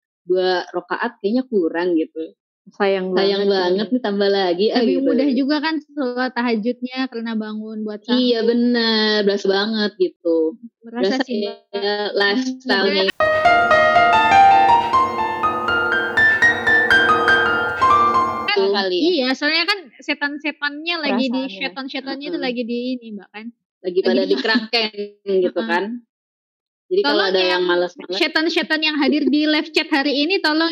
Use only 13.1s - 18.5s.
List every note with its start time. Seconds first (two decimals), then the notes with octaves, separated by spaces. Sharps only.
13.20 D#5
13.45 F5
13.71 D#5
13.95 F5
14.13 A5
14.31 G5
14.51 A5
14.69 A#5
14.93 C6
15.18 A5
15.43 D#6
15.68 F6
15.92 G6
16.17 A6
16.42 A#6
16.67 A6
16.91 G6
17.09 D#6
17.28 G6
17.46 F6
17.82 C6
17.90 D6
18.14 C6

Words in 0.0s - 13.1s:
dua rakaat kayaknya kurang gitu. Sayang Sayang banget nih tambah lagi. ah, lebih gitu. mudah juga kan sholat tahajudnya karena bangun buat sahur Iya bener, berasa banget gitu. merasa Berasa sih ya, lifestyle-nya itu.